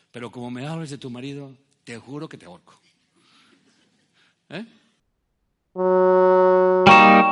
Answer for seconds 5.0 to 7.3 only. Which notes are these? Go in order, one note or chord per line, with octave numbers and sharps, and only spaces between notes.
F#3
G3 A#3 D#4 G5 C#6 E7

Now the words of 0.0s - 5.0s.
pero como me hables de tu marido, te juro que te ahorco. ¿Eh?